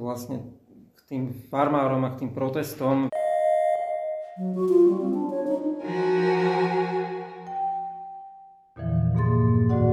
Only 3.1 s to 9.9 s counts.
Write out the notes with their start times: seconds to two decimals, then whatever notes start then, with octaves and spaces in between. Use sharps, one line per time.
3.12 D#5 F5
4.37 F#3
4.55 F#4
4.69 F4
4.88 G3
5.01 C4
5.14 D4
5.30 C#5
5.47 D#4
5.83 F3 F#4 A#4 G#5
7.47 G5
8.76 E2 A#2 D3 E3 F3
9.15 G2 A#2 A#3 G#4 C6 A6
9.69 D2 A2 D#3 F#4 D5 F#5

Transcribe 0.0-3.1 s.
vlastne tým farmárom a k tým protestom.